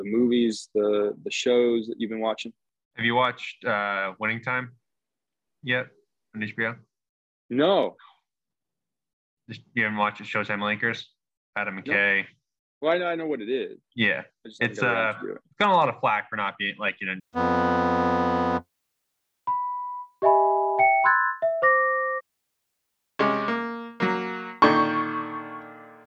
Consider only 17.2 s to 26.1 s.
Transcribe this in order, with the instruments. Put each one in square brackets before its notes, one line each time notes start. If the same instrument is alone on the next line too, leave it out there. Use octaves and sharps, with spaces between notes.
[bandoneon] F2 B3
[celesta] B5
G4 D#5 E5 G#5 B5
E5 G5 C#7
B5 C6 E6 F#6 G#6 A6
E5
C5 D6 A#6
[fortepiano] C3 G#3 C#4
A#3
F#3 A#3
[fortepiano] A#2 D3 D#3 [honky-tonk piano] C#6 G6